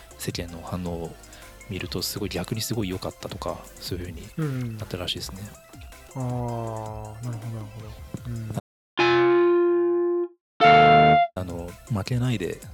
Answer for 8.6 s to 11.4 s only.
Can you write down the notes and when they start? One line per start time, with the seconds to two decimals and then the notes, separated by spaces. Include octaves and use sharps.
8.99 F4 G#5
10.61 D#2 A4 F5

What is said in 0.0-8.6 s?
世間の反応を見るとすごい逆にすごい良かったとかそういう風にうん。なったらしいですね。ああなるほどなるほど、うん。